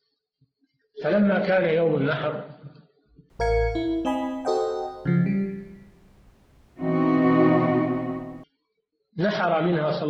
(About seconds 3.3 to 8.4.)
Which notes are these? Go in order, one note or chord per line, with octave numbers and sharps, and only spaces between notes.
A1 A#4 F5 G#6 C#7
E4
C4 D#5 G#5 B5
F#4 A4 C5 D#5 F#5 G5
C#3 F3
G3
B2 E3 C4 D#4 F#4